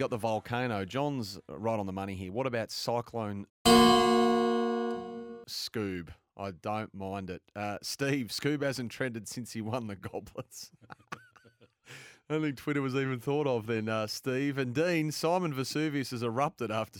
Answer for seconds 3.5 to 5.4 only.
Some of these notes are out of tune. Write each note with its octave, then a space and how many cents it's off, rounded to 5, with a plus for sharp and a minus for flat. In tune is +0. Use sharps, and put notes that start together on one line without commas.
A#3 +0 F#4 -30 C6 -35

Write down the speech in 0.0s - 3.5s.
got the volcano, John's right on the money here. What about Cyclone